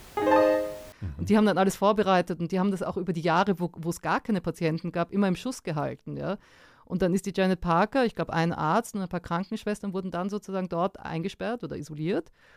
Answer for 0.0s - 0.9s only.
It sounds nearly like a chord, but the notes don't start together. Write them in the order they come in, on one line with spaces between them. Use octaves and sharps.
G#4 D#4 C5 A5 D#5